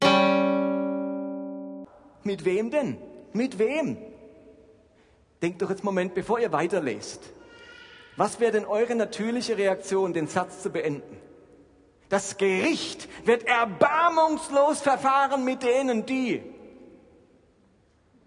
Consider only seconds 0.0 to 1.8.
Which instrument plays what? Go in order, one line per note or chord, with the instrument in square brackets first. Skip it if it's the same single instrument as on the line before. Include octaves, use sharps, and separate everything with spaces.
[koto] G3 C#4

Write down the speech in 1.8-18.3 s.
Mit wem denn? Mit wem? Denkt doch jetzt einen Moment, bevor ihr weiterlest. Was wäre denn eure natürliche Reaktion, den Satz zu beenden? Das Gericht wird erbarmungslos verfahren mit denen, die